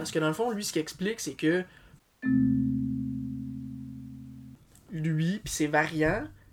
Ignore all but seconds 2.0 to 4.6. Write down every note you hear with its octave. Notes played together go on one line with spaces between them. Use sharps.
D#2 C3 G#3 A3 C4 A6